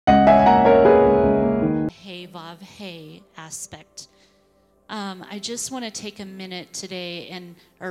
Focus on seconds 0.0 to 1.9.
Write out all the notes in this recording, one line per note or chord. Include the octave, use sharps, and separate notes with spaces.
C#2 D#5 F#5
C#4 E5 G#5
G#5
A#3 F#5 A#5
C#4 A#4 C#5
A#3 G#4 B4
C#2
C#2
A#3
D#3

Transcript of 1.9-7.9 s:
hey vav hey aspect. Um, I just want to take a minute today and or